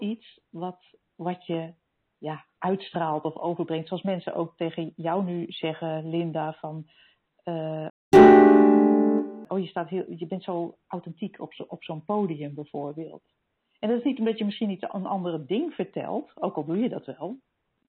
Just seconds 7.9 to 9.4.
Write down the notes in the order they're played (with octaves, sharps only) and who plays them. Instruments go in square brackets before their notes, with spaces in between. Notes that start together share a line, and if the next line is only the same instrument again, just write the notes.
[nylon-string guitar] G#3 A3 D4 F#4 G4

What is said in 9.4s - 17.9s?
oh je, staat heel, je bent zo authentiek op, zo, op zo'n podium bijvoorbeeld. En dat is niet omdat je misschien iets een andere ding vertelt, ook al doe je dat wel.